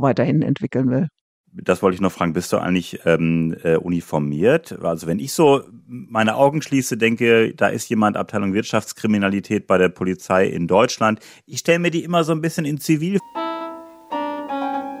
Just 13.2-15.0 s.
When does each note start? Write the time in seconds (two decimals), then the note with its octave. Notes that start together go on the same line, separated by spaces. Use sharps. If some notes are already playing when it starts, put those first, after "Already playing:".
Already playing: A#5
13.35 E4 A5
14.12 D4 A#5
14.49 C#4 G#5
14.61 G5
14.74 G#5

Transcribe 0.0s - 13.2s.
weiterhin entwickeln will das wollte ich noch fragen, bist du eigentlich ähm, äh, uniformiert? Also wenn ich so meine Augen schließe, denke, da ist jemand Abteilung Wirtschaftskriminalität bei der Polizei in Deutschland. Ich stelle mir die immer so ein bisschen in Zivil